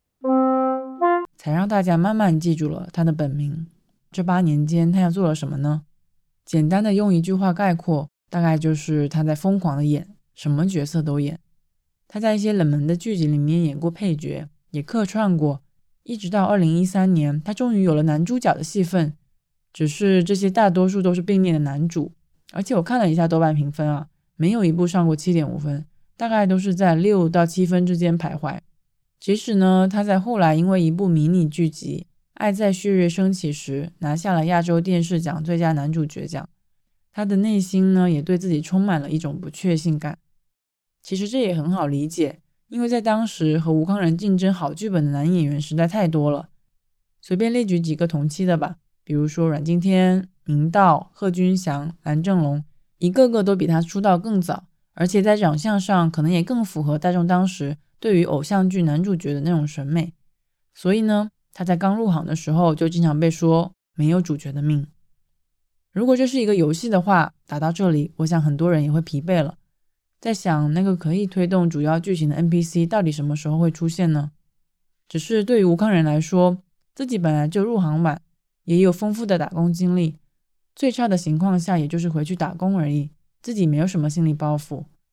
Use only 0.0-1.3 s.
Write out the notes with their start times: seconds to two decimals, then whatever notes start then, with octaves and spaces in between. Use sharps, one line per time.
0.24 C4
1.01 F4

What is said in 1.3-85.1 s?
才让大家慢慢记住了他的本名。这八年间，他又做了什么呢？简单的用一句话概括，大概就是他在疯狂的演。什么角色都演，他在一些冷门的剧集里面演过配角，也客串过，一直到二零一三年，他终于有了男主角的戏份。只是这些大多数都是并列的男主，而且我看了一下豆瓣评分啊，没有一部上过七点五分，大概都是在六到七分之间徘徊。即使呢，他在后来因为一部迷你剧集《爱在血月升起时》拿下了亚洲电视奖最佳男主角奖，他的内心呢也对自己充满了一种不确信感。其实这也很好理解，因为在当时和吴康仁竞争好剧本的男演员实在太多了。随便列举几个同期的吧，比如说阮经天、明道、贺军翔、蓝正龙，一个个都比他出道更早，而且在长相上可能也更符合大众当时对于偶像剧男主角的那种审美。所以呢，他在刚入行的时候就经常被说没有主角的命。如果这是一个游戏的话，打到这里，我想很多人也会疲惫了。在想那个可以推动主要剧情的 NPC 到底什么时候会出现呢？只是对于吴康仁来说，自己本来就入行晚，也有丰富的打工经历，最差的情况下也就是回去打工而已，自己没有什么心理包袱，